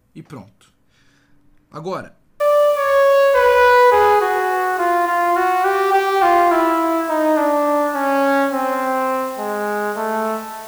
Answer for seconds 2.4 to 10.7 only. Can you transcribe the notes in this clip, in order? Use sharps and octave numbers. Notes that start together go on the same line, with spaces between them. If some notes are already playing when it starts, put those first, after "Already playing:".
Already playing: D5
C#5
B4
G#4
F#4
F4
F4
F#4
G4
G4
F4
E4
D#4
D4
C#4
C4
G#3
A3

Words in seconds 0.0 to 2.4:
E pronto. Agora,